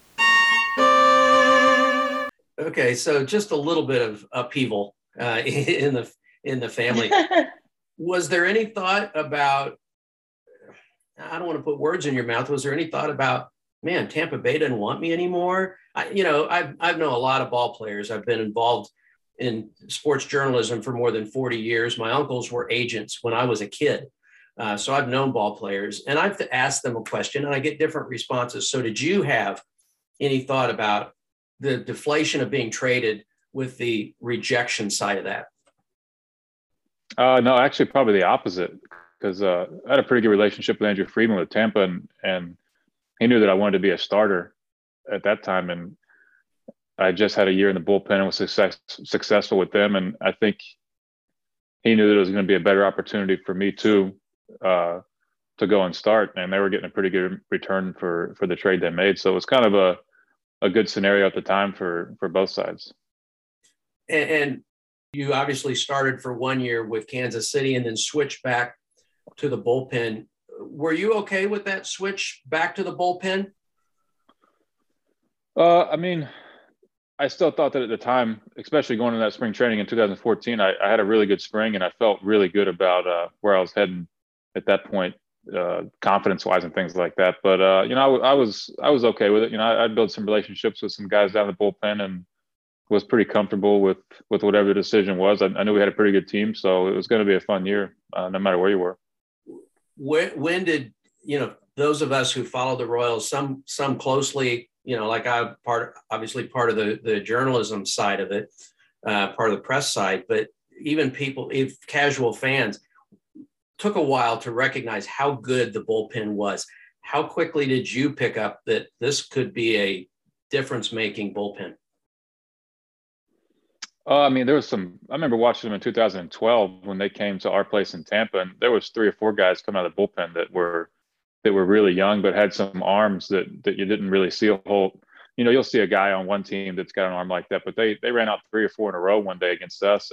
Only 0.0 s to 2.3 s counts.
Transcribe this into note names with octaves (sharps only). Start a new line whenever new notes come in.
A#5 C#6
C4 D5